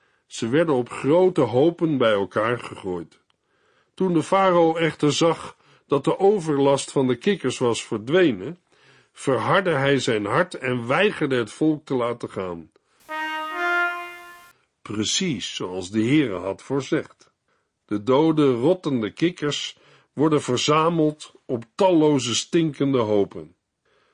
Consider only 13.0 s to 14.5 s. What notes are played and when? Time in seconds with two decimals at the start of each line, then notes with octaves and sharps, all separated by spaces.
13.09 D#4
13.53 F4